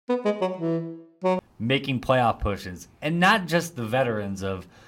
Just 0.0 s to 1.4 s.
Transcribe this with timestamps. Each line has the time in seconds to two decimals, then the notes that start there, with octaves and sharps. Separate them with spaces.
0.09 B3
0.25 G#3
0.41 F#3
0.58 E3
1.24 F#3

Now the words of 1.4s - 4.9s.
making playoff pushes, and not just the veterans of